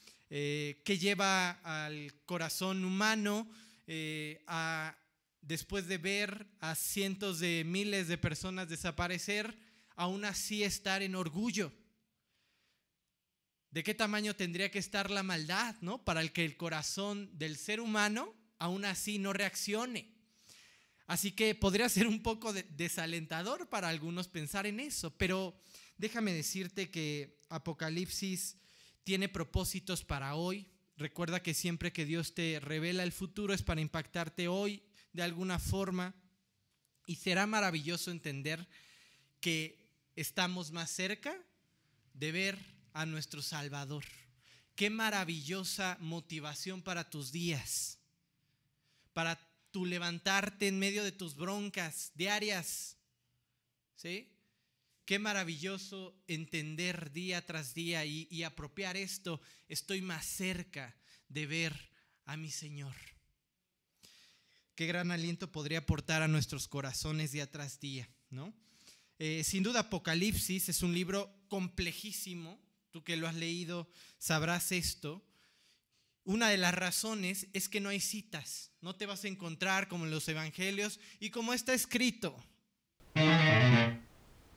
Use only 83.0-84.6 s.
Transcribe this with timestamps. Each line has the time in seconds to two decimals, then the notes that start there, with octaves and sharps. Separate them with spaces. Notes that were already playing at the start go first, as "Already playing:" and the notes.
83.17 D#3
83.27 E3
83.38 D#3
83.49 A2
83.60 B2
83.72 A#2